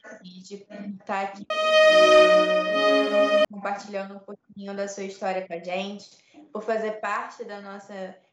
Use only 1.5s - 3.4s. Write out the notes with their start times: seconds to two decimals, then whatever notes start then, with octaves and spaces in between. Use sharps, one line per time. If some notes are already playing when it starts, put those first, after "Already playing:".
Already playing: D#5
1.85 F#3 D#4
2.70 G#3 C#4 D#5
3.12 D#5